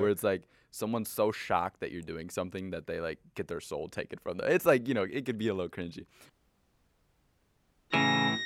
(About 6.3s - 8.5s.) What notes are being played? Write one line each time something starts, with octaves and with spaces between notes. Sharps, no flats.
A2 C#3 E3 A#6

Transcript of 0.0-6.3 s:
where it's like someone's so shocked that you're doing something that they like get their soul taken from them. It's like you know, it could be a little cringy,